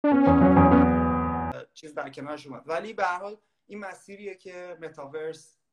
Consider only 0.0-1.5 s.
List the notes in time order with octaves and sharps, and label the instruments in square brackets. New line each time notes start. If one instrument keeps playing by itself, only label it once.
[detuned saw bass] D4
[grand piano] B3 [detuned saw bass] C#4
[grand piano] E2
F#3
E2
[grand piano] B3 [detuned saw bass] C#4